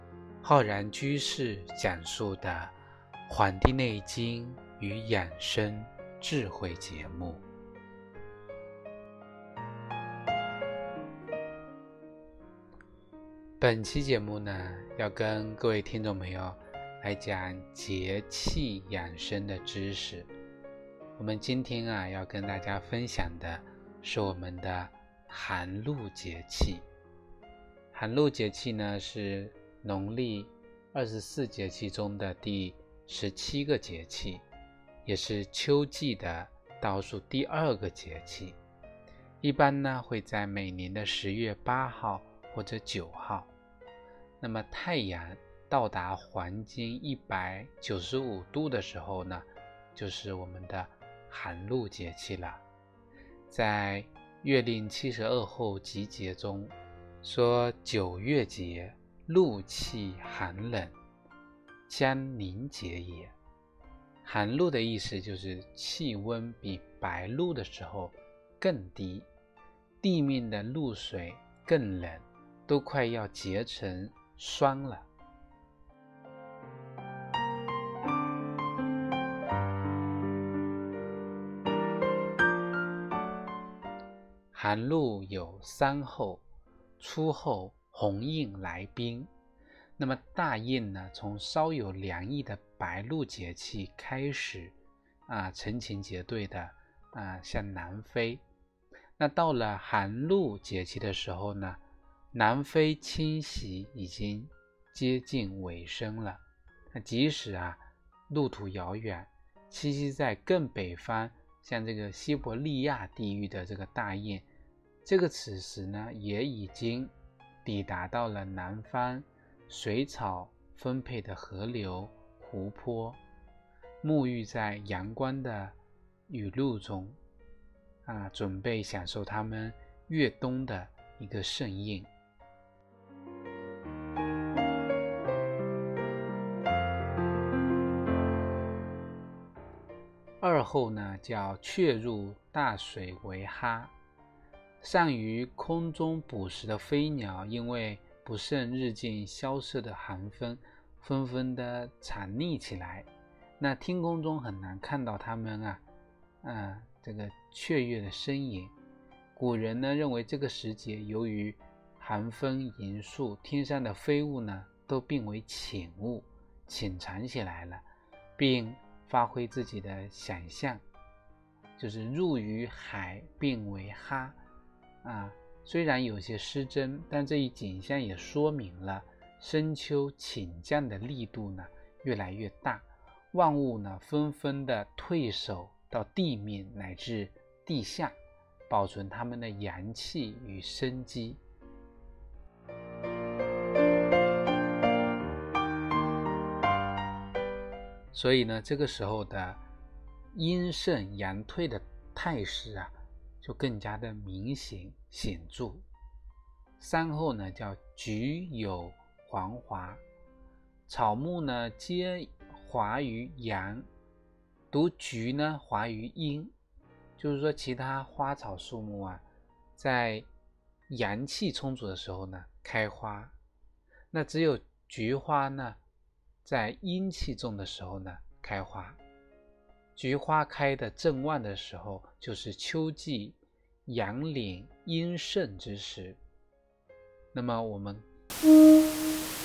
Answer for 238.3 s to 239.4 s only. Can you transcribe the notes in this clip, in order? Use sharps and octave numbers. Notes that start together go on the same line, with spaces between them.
D#4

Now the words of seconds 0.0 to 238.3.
浩然居士讲述的《黄帝内经与养生智慧》节目。本期节目呢，要跟各位听众朋友来讲节气养生的知识。我们今天啊，要跟大家分享的是我们的寒露节气。寒露节气呢，是农历二十四节气中的第十七个节气，也是秋季的倒数第二个节气。一般呢，会在每年的十月八号或者九号。那么太阳到达黄金一百九十五度的时候呢，就是我们的。寒露节气了，在《月令七十二候集结》中说：“九月节，露气寒冷，将凝结也。”寒露的意思就是气温比白露的时候更低，地面的露水更冷，都快要结成霜了。寒露有三候：初候红印来宾。那么大印呢，从稍有凉意的白露节气开始，啊，成群结队的啊向南飞。那到了寒露节气的时候呢，南飞侵袭已经接近尾声了。那即使啊路途遥远，栖息在更北方，像这个西伯利亚地域的这个大雁。这个此时呢，也已经抵达到了南方水草丰沛的河流、湖泊，沐浴在阳光的雨露中，啊，准备享受他们越冬的一个盛宴。二后呢，叫雀入大水为哈。善于空中捕食的飞鸟，因为不胜日渐萧瑟的寒风，纷纷的藏匿起来。那天空中很难看到它们啊，啊，这个雀跃的身影。古人呢认为这个时节，由于寒风迎宿，天上的飞物呢都变为浅雾，潜藏起来了，并发挥自己的想象，就是入于海变为哈。啊，虽然有些失真，但这一景象也说明了深秋请降的力度呢越来越大，万物呢纷纷的退守到地面乃至地下，保存它们的阳气与生机。所以呢，这个时候的阴盛阳退的态势啊。就更加的明显显著。三后呢，叫菊有黄华，草木呢皆华于阳，独菊呢华于阴。就是说，其他花草树木啊，在阳气充足的时候呢开花，那只有菊花呢，在阴气重的时候呢开花。菊花开的正旺的时候，就是秋季。阳岭阴盛之时，那么我们